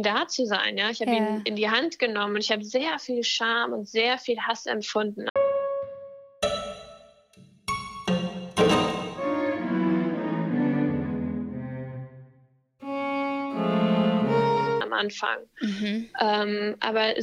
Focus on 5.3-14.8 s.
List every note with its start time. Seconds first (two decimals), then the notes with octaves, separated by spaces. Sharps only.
5.36 C#5
6.43 D5 E5
7.68 C#6
8.08 F3
8.57 E2 D3 D#3 F3 C6
8.70 E3 B3 D#4 C5 D#5
9.18 D4 D#4 F4 C#5
9.60 E3 F#3 B3 E4 F4
10.14 E3 G#3 A3 C#4 D#4
10.49 D3 F3 G3 B3 C#4 D4
10.86 E2 G#3
11.48 C3
12.84 C#4
13.54 F3 G#3 A3
14.24 C#3 A#4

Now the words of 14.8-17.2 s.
am Anfang. Mhm. Ähm, aber